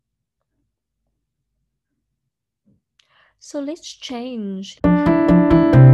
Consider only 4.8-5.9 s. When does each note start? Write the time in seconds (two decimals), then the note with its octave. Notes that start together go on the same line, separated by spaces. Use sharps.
4.84 F3 D4
5.06 E3 E4
5.28 F3 D4
5.50 E3 E4
5.73 C3 C4